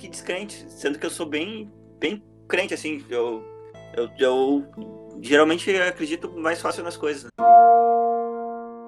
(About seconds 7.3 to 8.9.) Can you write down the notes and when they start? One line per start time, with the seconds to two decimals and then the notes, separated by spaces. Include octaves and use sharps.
7.38 A#3 F4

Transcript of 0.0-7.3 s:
que descrente. Sendo que eu sou bem, bem crente, assim. Eu, eu, eu geralmente acredito mais fácil nas coisas,